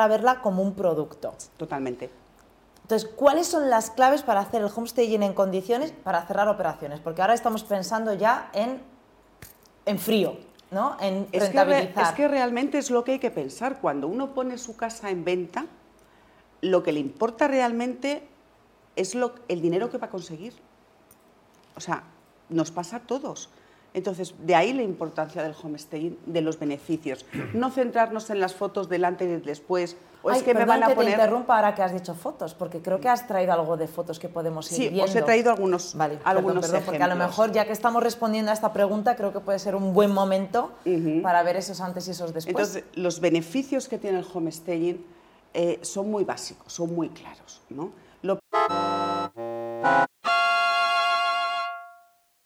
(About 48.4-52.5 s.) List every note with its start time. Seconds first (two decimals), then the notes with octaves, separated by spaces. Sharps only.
48.54 F4 G#4 A4 E5
48.69 G2 F3 E6
49.36 A#2
49.83 C#3 E3 C4 C#4 B4
50.26 F5 G#5 C#6